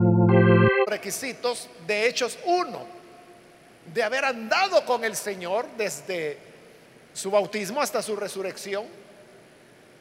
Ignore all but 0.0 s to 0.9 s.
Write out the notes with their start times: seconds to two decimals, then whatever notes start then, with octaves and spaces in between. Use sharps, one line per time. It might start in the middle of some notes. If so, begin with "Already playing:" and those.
Already playing: A2 F3
0.29 G4 C5